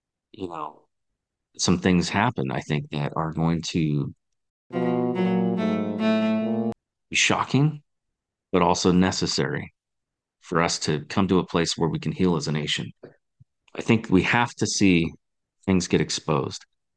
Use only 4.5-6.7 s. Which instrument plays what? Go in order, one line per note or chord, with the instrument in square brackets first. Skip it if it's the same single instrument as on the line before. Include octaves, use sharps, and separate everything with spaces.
[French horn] B2 [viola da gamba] F3
[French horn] A#2 [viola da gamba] F#3
[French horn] G#2 [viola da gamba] A3
[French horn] A2 [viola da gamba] A3
[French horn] A#2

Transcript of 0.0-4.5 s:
you know, some things happen, I think, that are going to